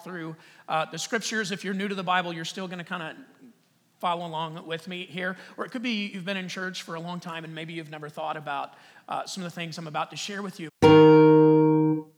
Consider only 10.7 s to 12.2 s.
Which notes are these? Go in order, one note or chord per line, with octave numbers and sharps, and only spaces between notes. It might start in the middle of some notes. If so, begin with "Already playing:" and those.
D#3 A#4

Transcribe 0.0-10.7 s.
through uh, the scriptures. If you're new to the Bible, you're still going to kind of follow along with me here. Or it could be you've been in church for a long time and maybe you've never thought about uh, some of the things I'm about to share with you.